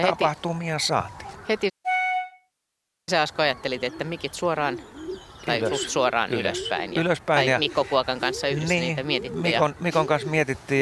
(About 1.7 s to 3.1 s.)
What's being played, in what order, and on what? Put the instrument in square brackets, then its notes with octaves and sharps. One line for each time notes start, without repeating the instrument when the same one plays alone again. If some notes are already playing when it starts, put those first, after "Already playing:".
[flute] F#5